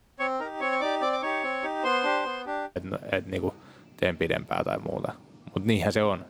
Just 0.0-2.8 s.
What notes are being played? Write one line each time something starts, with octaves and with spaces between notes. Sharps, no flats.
C4 C#5 C#6
D#4 G4 A#4 A#5
C4 C#5 C#6
C#6
D#4 G4 D5 D6
C4 D5 D6
D6
D#4 G4 C#5 C#6
C4
D#4 G4
B3 C5 C6
D4 G4
B3
D4 G4